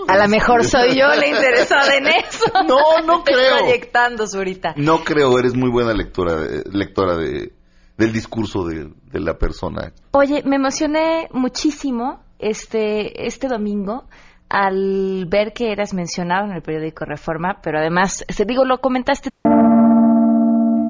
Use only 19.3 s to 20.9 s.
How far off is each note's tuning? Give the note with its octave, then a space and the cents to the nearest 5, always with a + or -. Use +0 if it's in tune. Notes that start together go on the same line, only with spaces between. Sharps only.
A#3 -25 D4 +0 E5 +35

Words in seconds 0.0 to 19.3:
A lo mejor soy yo la interesada en eso. No, no creo. proyectando, Zurita. No creo, eres muy buena lectora, lectora de, del discurso de, de, la persona. Oye, me emocioné muchísimo este, este domingo al ver que eras mencionado en el periódico Reforma, pero además, te digo, lo comentaste